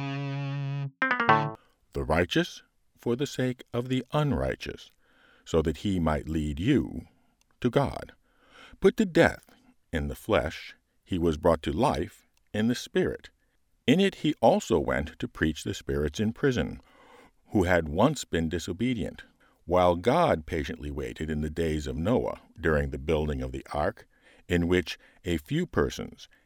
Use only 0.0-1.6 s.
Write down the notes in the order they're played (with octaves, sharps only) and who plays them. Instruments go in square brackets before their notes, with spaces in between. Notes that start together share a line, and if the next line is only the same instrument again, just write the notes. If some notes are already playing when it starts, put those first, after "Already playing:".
Already playing: [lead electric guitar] C#3
[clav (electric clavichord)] C4
B3
A#3
[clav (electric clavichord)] A2 A3 [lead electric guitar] D3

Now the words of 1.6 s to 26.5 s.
the righteous for the sake of the unrighteous, so that he might lead you to God. Put to death in the flesh, he was brought to life in the Spirit. In it he also went to preach the spirits in prison, who had once been disobedient, while God patiently waited in the days of Noah during the building of the ark, in which a few persons,